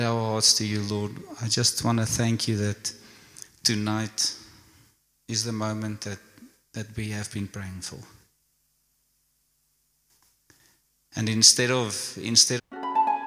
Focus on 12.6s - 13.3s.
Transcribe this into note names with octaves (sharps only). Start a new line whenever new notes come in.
C#4 F#4 A4
B5
A5
G#5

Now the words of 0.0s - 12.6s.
our hearts to you, Lord, I just want to thank you that tonight is the moment that, that we have been praying for. And instead of, instead